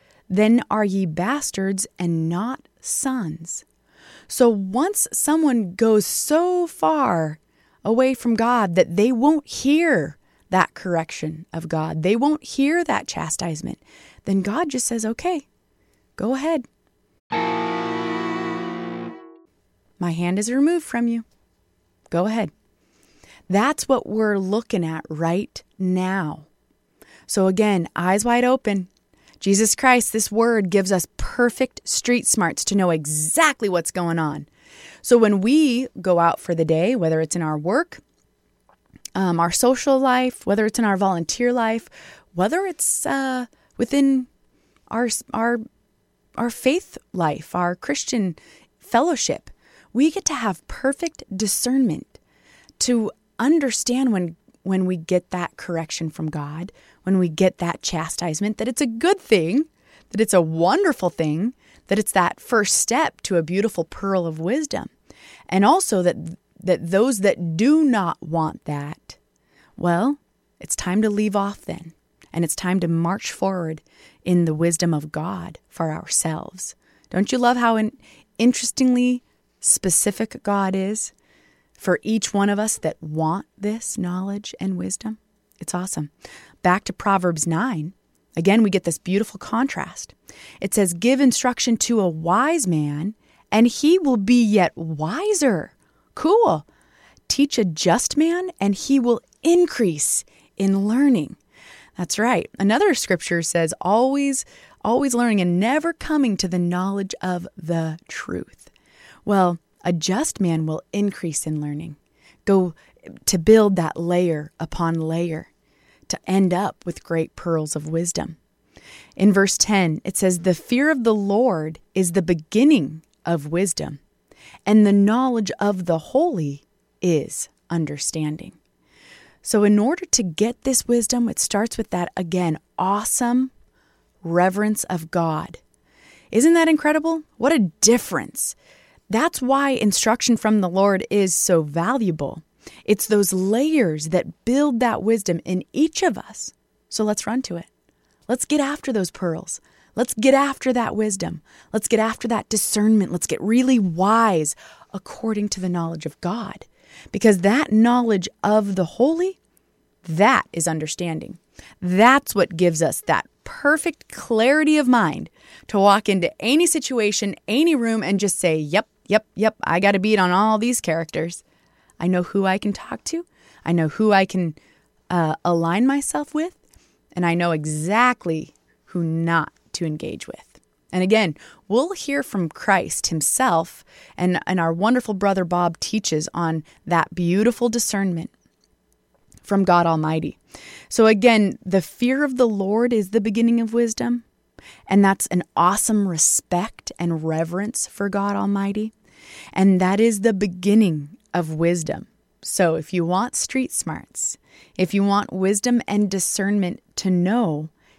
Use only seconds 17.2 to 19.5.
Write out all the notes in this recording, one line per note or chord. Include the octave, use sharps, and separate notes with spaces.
F3 A#3 E4 F#4 A#4 G#5 A5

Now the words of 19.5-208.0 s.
My hand is removed from you. Go ahead. That's what we're looking at right now. So, again, eyes wide open. Jesus Christ, this word gives us perfect street smarts to know exactly what's going on. So, when we go out for the day, whether it's in our work, um, our social life, whether it's in our volunteer life, whether it's uh, within our our our faith life, our Christian fellowship, we get to have perfect discernment to understand when when we get that correction from God, when we get that chastisement that it's a good thing, that it's a wonderful thing, that it's that first step to a beautiful pearl of wisdom. And also that that those that do not want that, well, it's time to leave off then. And it's time to march forward in the wisdom of God for ourselves. Don't you love how interestingly specific God is for each one of us that want this knowledge and wisdom? It's awesome. Back to Proverbs 9. Again, we get this beautiful contrast. It says, Give instruction to a wise man, and he will be yet wiser. Cool. Teach a just man, and he will increase in learning. That's right. Another scripture says, Always, always learning and never coming to the knowledge of the truth. Well, a just man will increase in learning, go to build that layer upon layer to end up with great pearls of wisdom. In verse 10, it says, The fear of the Lord is the beginning of wisdom, and the knowledge of the holy is understanding. So, in order to get this wisdom, it starts with that, again, awesome reverence of God. Isn't that incredible? What a difference. That's why instruction from the Lord is so valuable. It's those layers that build that wisdom in each of us. So let's run to it. Let's get after those pearls. Let's get after that wisdom. Let's get after that discernment. Let's get really wise according to the knowledge of God. Because that knowledge of the holy, that is understanding. That's what gives us that perfect clarity of mind to walk into any situation, any room, and just say, Yep, yep, yep, I got a beat on all these characters. I know who I can talk to. I know who I can uh, align myself with. And I know exactly who not to engage with. And again, we'll hear from Christ himself, and, and our wonderful brother Bob teaches on that beautiful discernment from God Almighty. So, again, the fear of the Lord is the beginning of wisdom, and that's an awesome respect and reverence for God Almighty. And that is the beginning of wisdom. So, if you want street smarts, if you want wisdom and discernment to know